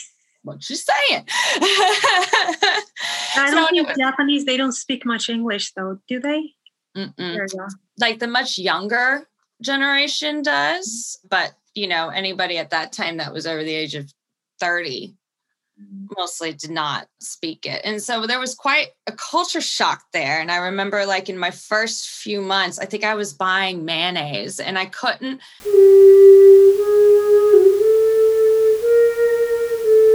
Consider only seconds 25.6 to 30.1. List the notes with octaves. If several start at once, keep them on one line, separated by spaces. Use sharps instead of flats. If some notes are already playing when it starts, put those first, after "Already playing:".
G#4
G4
G#4
F#4
G4
G#4
A4
A#4
A4